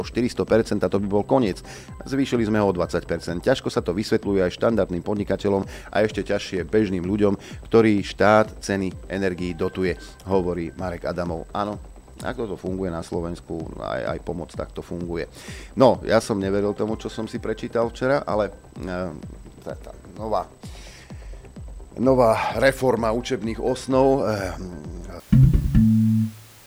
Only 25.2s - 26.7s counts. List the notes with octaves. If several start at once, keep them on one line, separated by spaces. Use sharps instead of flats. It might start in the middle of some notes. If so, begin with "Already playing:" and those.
C3
E3
D3
C#3
A2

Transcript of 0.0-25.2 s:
o 400% a to by bol koniec. Zvýšili sme ho o 20% Ťažko sa to vysvetľuje aj štandardným podnikateľom a ešte ťažšie bežným ľuďom, ktorí štát ceny energií dotuje, hovorí Marek Adamov. Áno, ako to funguje na Slovensku, aj, aj pomoc takto funguje. No, ja som neveril tomu, čo som si prečítal včera, ale e, tá, tá nová, nová reforma učebných osnov e,